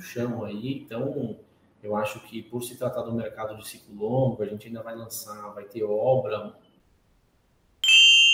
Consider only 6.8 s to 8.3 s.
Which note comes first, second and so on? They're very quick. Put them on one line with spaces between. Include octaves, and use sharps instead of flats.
G7 E7 F7